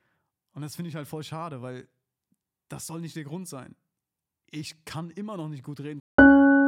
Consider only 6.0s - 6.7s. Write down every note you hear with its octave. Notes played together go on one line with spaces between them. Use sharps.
C#4 F#6